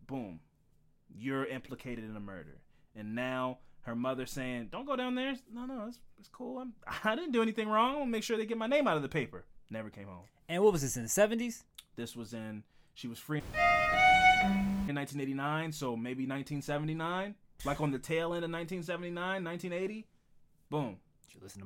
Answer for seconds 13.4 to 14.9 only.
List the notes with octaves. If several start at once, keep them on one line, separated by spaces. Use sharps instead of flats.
D#5 F5
F#5
G3